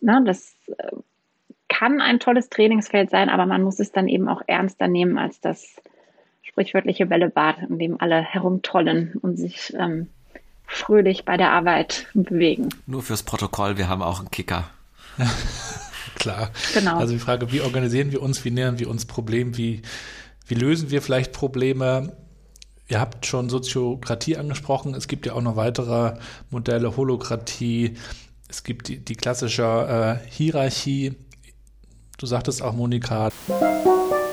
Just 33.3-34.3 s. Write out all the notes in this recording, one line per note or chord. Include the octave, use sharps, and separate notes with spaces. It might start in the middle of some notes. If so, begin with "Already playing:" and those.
G3 C5 F5
D#4 E5 F5
F#4 A#5
D5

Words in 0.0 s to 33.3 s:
ne, das äh, kann ein tolles Trainingsfeld sein, aber man muss es dann eben auch ernster nehmen als das sprichwörtliche Bällebad, in dem alle herumtollen und sich ähm, fröhlich bei der Arbeit bewegen. Nur fürs Protokoll, wir haben auch einen Kicker. Klar. Genau. Also die Frage, wie organisieren wir uns, wie nähern wir uns Problemen, wie, wie lösen wir vielleicht Probleme? Ihr habt schon Soziokratie angesprochen. Es gibt ja auch noch weitere Modelle, Holokratie. Es gibt die, die klassische äh, Hierarchie. Du sagtest auch, Monika,